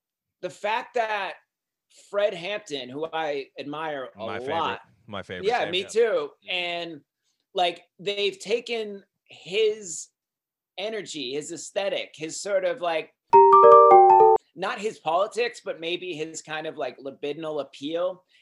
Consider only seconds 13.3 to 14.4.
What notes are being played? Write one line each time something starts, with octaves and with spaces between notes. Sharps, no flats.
G4 A#5
D6
A#4 D5
D6
F#4 G5
A5
A4